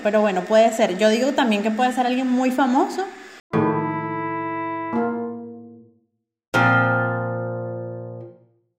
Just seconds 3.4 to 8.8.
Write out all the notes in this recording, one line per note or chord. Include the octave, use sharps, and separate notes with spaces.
A2 D#3 F3 E4 G#4
A#3 F4
A#2 F3 C4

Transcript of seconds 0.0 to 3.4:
Pero bueno, puede ser. Yo digo también que puede ser alguien muy famoso,